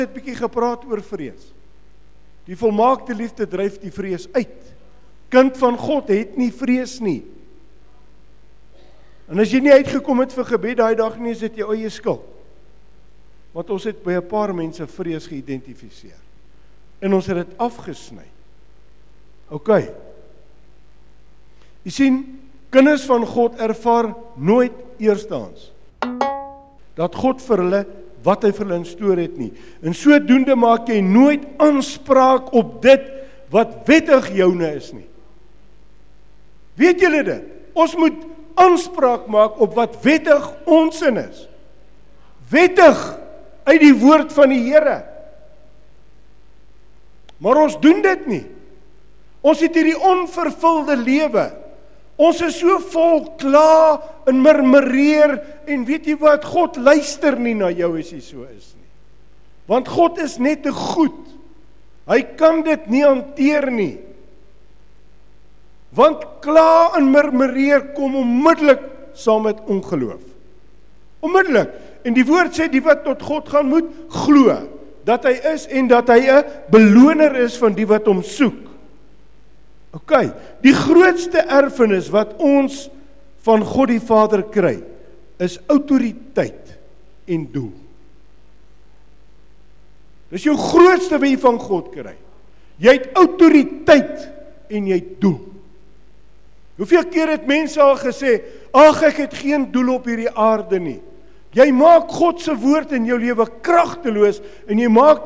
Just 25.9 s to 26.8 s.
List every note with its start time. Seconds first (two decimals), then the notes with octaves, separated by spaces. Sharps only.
26.02 B3
26.21 C#4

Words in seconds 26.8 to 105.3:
dat God vir hulle wat hy vir hulle instoor het nie. En sodoende maak jy nooit aanspraak op dit wat wettig joune is nie. Weet julle dit? Ons moet aanspraak maak op wat wettig ons in is. Wettig uit die woord van die Here. Maar ons doen dit nie. Ons het hierdie onvervulde lewe. Ons is so vol kla en murmureer en weet jy wat God luister nie na jou as jy so is nie. Want God is net te goed. Hy kan dit nie hanteer nie. Want kla en murmureer kom onmiddellik saam met ongeloof. Onmiddellik. En die woord sê die wat tot God gaan moet glo dat hy is en dat hy 'n beloner is van die wat hom soek. OK, die grootste erfenis wat ons van God die Vader kry, is autoriteit en doel. Dis jou grootste wat jy van God kry. Jy het autoriteit en jy het doel. Hoeveel keer het mense al gesê, "Ag, ek het geen doel op hierdie aarde nie." Jy maak God se woord in jou lewe kragteloos en jy maak